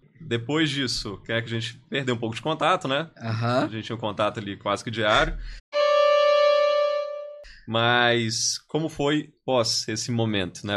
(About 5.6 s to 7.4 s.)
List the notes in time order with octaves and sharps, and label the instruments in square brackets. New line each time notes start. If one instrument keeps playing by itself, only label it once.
[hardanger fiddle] C#5 D5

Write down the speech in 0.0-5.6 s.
Depois disso, que é que a gente perdeu um pouco de contato, né? Uhum. A gente tinha um contato ali quase que diário.